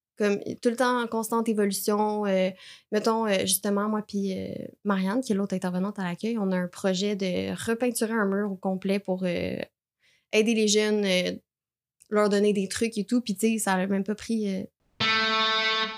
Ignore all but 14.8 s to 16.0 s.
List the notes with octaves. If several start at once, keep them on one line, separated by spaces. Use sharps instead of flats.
A3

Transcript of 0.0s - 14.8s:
Comme tout le temps en constante évolution. euh, mettons, justement, moi puis Marianne, qui est l'autre intervenante à l'accueil, on a un projet de repeinturer un mur au complet pour aider les jeunes, euh, leur donner des trucs et tout. Puis, tu sais, ça n'a même pas pris euh,